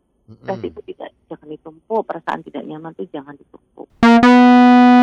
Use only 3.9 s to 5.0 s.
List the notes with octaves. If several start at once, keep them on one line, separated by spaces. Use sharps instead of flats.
A#3
B3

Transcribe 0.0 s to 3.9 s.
Stres itu tidak jangan ditumpuk, perasaan tidak nyaman itu jangan ditumpuk.